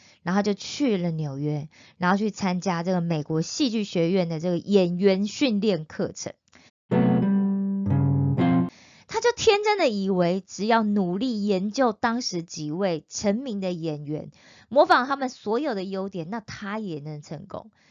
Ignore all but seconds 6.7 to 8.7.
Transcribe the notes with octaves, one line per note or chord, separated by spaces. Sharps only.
C3 F#3 A3 B3
G3
G2 C#3
B1 F3 C4 F4 F5